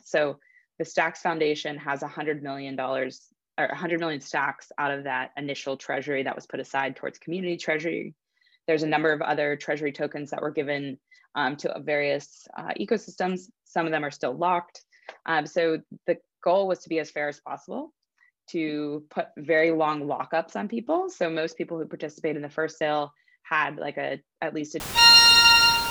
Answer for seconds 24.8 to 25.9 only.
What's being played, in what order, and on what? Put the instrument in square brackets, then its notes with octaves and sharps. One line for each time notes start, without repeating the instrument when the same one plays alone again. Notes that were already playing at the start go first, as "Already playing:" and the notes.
[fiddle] A#5 F6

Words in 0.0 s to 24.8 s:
So the Stacks Foundation has $100 million or 100 million stacks out of that initial treasury that was put aside towards community treasury. There's a number of other treasury tokens that were given um, to various uh, ecosystems. Some of them are still locked. Um, so the goal was to be as fair as possible to put very long lockups on people. So most people who participate in the first sale had like a at least a